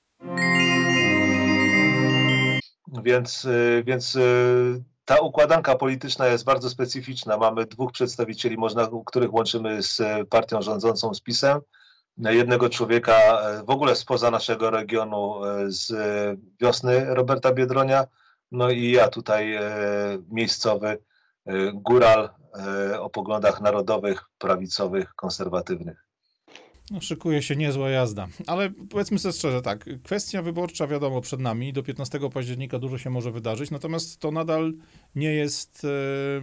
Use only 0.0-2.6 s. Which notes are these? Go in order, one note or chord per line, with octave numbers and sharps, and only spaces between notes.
C3 F3 C4 F4
A#6
C7
F7
D#7
F7
G2 G3 C4 D#4 D#7
D#7
C7
A#6
C3 D#3 G3 C4 C7
F7
G7